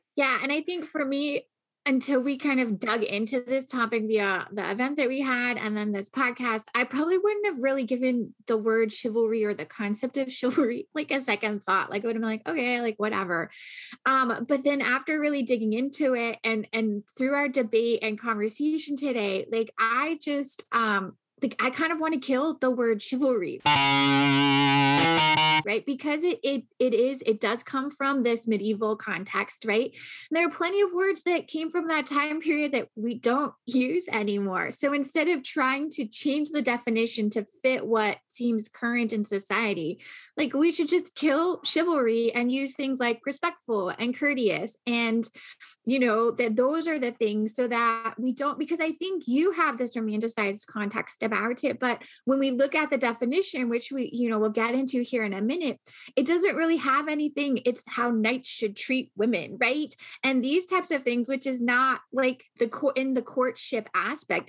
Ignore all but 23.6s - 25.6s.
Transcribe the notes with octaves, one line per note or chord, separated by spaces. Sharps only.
D3
C#3
E3
D#3
D#3